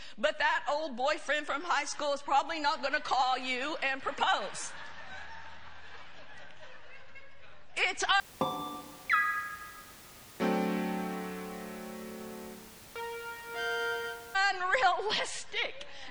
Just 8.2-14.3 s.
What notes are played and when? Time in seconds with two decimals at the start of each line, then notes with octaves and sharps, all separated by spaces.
8.41 D6
9.10 D#6 G#6 B6
10.40 F#3 A3 C4 D4 G5
12.95 A#4
13.55 F5 G6